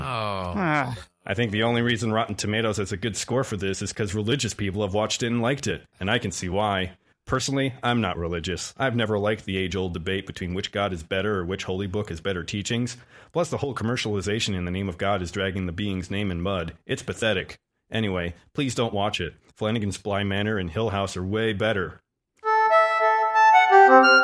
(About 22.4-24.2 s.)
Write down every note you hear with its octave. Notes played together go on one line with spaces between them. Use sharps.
A4
E5
A4
A5
F#5
G4
C4
F6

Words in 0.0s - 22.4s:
Ah, I think the only reason Rotten Tomatoes has a good score for this is because religious people have watched it and liked it, and I can see why. Personally, I'm not religious. I've never liked the age old debate between which God is better or which holy book has better teachings. Plus, the whole commercialization in the name of God is dragging the being's name in mud. It's pathetic. Anyway, please don't watch it. Flanagan's Bly Manor and Hill House are way better.